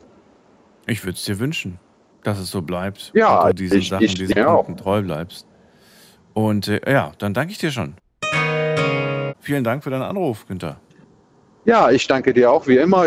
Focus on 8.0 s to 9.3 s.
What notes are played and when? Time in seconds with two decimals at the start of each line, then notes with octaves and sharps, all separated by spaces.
8.22 D#5
8.32 D#3 B3 D#4 C#5
8.77 C#3 G#3 C#4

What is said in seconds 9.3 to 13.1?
Vielen Dank für deinen Anruf, Günther. Ja, ich danke dir auch wie immer.